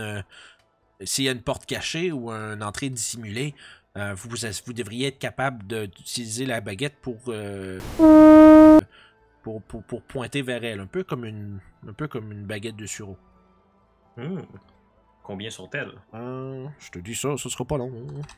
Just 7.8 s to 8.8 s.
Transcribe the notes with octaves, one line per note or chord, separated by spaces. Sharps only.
D#4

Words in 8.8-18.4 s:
pour, pour, pour pointer vers elle. Un peu comme une, un peu comme une baguette de sureau. Hmm. Combien sont-elles? Euh, je te dis ça, ce sera pas long.